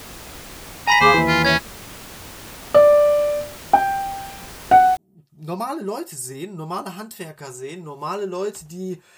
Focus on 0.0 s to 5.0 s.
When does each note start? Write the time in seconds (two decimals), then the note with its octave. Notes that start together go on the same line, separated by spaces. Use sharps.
0.87 G#5 A#5 B5 B6
1.01 D#2 G#4 C5 F5 D6
1.14 D#2 E3 E5
1.28 F4
1.45 C#4 C#5 E5 G#6
2.74 D5
3.73 G5
4.71 F#5